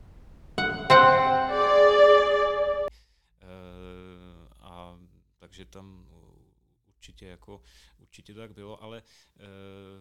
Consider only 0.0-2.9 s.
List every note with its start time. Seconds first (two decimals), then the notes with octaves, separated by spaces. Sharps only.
0.58 F#5
0.90 C4 C5 F#5
1.50 G#4 D5